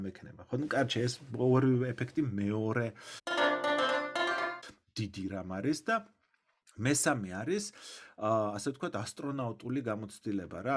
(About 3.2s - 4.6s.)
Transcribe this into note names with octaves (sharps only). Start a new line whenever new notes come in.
F4
C3 F3 A#3 D4
D4
C4
D4
F4
G4
F4